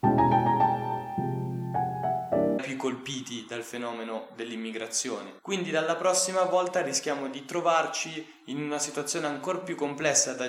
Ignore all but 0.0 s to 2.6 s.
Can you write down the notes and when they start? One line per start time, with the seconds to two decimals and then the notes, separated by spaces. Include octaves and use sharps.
0.03 B2 G#3 C#4 E4 G5 A5
0.18 G#5 A#5
0.31 G5 A5
0.46 G#5 A#5
0.60 G5 A5
1.17 C3 F3 G#3
1.74 F#5 G#5
2.03 E5 F#5
2.32 E3 G3 A#3 D4 D5 E5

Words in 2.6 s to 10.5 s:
più colpiti dal fenomeno dell'immigrazione. Quindi dalla prossima volta rischiamo di trovarci in una situazione ancora più complessa da